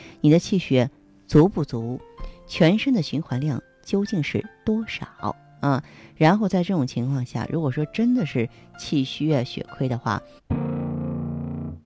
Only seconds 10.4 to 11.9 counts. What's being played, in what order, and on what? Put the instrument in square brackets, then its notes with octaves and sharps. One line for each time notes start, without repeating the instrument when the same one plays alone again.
[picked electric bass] F2 D3 A#3 C4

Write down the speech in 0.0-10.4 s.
你的气血足不足，全身的循环量究竟是多少。啊，然后在这种情况下，如果说真的是气虚啊、血亏的话，